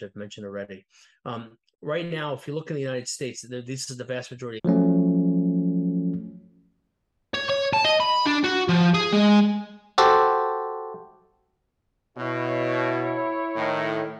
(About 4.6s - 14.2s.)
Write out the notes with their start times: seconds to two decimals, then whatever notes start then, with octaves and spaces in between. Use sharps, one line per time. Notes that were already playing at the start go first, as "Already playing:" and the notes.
4.65 F3 F#3 A3 C#4
7.34 C#5
7.49 C#5
7.73 A5
7.85 D#5
8.00 B5
8.26 D4
8.44 F#4
8.69 F3
8.94 G#4
9.13 G#3
9.98 F#4 G4 A4 C5
12.18 B2 E4 C#5
13.56 A2 D#3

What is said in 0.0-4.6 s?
I've mentioned already. Um, right now, if you look in the United States, this is the vast majority